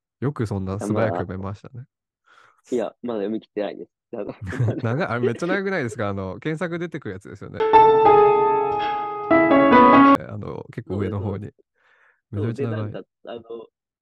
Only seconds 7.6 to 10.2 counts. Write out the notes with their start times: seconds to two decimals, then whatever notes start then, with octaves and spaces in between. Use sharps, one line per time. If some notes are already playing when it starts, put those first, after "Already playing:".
Already playing: A4
7.73 A4 A5
8.05 G#4 G#5
9.31 E4 E5
9.50 C#4 C#5
9.71 B3 B4
9.93 C#4 C#5